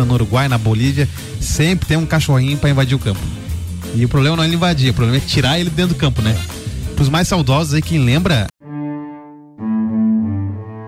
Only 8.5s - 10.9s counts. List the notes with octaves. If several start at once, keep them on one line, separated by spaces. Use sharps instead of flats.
D3
A2
A2
G2
A2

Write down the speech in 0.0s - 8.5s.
no Uruguai, na Bolívia, sempre tem um cachorrinho para invadir o campo. E o problema não é ele invadir, o problema é tirar ele dentro do campo, né? Pros mais saudosos aí, quem lembra,